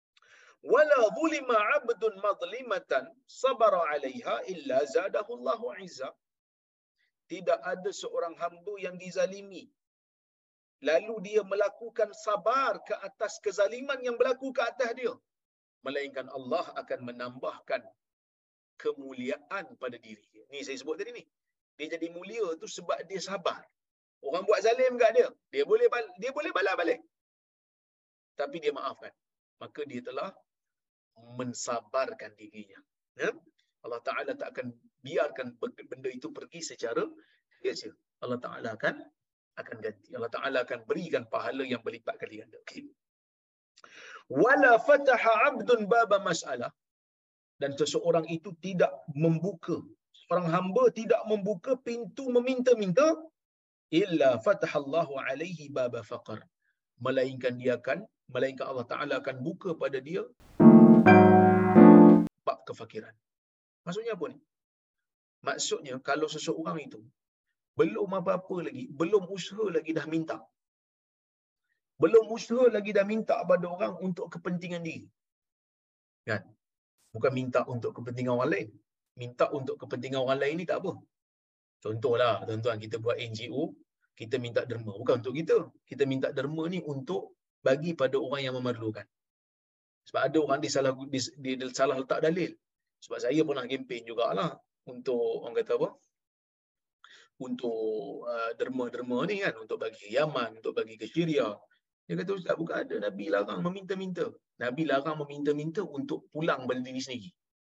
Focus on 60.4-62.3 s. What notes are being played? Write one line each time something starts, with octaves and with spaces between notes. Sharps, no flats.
D#3 F3 A3 A#3
G#2 F#3 F#5 G6 D7
F3 A3 B3 C#4 D4